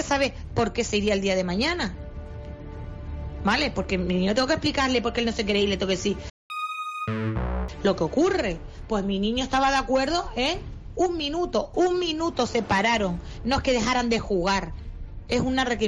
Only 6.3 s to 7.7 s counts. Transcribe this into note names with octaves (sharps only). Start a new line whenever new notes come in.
D#6
A2
B1